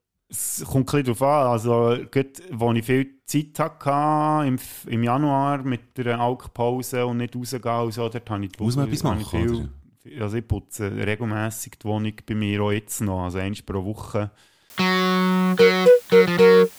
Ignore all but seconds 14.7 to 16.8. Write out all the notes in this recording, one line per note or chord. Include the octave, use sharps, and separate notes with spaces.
F#3
F#3 A#4
B4
F#3 A#4
F3
F#3 A#4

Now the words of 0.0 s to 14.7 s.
Es kommt ein bisschen darauf an. Also, gerade, wo ich viel Zeit hatte, im, im Januar mit der Alkpause und nicht rausgehen und so, dort habe ich die Muss man etwas machen, Also, ich putze regelmässig die Wohnung bei mir auch jetzt noch. Also, eins pro Woche